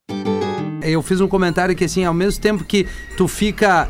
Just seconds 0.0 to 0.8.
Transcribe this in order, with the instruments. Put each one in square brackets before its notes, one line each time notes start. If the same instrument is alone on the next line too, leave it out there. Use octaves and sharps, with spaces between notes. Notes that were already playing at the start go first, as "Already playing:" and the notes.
[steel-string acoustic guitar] G2 G4 A4
G2 G4 A4
G3 F#4 G#4
D#3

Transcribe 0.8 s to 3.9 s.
eu fiz um comentário que assim, ao mesmo tempo que tu fica